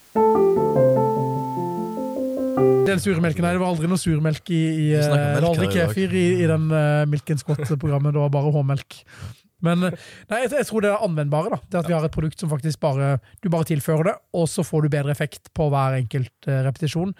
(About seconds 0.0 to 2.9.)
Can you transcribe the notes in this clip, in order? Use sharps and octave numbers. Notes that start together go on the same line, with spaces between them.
A3 A4
F3 G4
D2 A4
C3 C5
A3 A4
C3
C3
F3
A3
C4
C4
C4
C3 G4